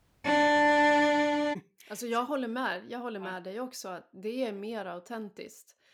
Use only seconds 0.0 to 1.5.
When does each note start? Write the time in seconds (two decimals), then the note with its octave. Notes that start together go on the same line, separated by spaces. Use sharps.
0.25 D4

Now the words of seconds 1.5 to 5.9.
Alltså jag håller med, jag håller Ja. med dig också att det är mer autentiskt